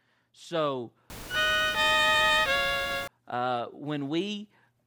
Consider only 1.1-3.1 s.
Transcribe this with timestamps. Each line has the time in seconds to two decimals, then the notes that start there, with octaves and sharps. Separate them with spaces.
1.31 D#5 F#6
1.77 D#5 A5
2.48 C#5 F5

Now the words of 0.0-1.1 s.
So